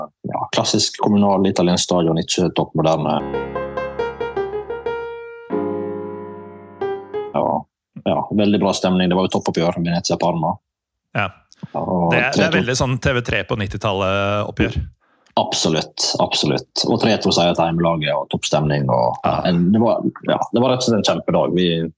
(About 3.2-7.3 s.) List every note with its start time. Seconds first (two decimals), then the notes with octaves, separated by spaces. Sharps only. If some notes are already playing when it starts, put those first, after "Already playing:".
Already playing: C#2 C#3 F3 G#3
3.34 A#4
3.55 C5
3.77 C5
3.99 A#4
4.20 A#4
4.36 G4
4.53 G#4
4.70 A#4
4.86 A#4
5.50 G2 F3 G#3
6.81 G4
7.14 G#4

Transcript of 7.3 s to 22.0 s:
og ja, Veldig bra stemning. Det var jo toppoppgjør, Venezia-Parma. Ja. Det, det er veldig sånn TV3 på 90-tallet-oppgjør. Absolutt. absolutt. Og 3-2 seier til hjemmelaget og toppstemning. Og, Ja. en, det, var, ja, det var rett og slett en kjempedag. Vi,